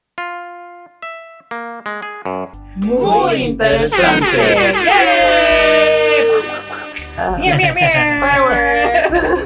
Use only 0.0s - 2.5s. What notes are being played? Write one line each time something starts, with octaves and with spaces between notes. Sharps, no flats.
F4
E5
A#3
G#3
G#4
F#2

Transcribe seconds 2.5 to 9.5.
Muy interesante. ¡Yay! Bien, bien, bien.